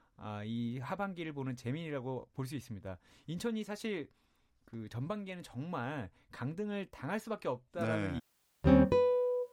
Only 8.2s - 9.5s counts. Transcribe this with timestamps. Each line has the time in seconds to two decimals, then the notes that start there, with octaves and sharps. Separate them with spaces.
8.64 D#2 G3 C4 C#4
8.92 B4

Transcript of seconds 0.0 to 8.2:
아, 이 하반기를 보는 재민이라고 볼 수 있습니다. 인천이 사실 그 전반기에는 정말 강등을 당할 수밖에 없다라는 네.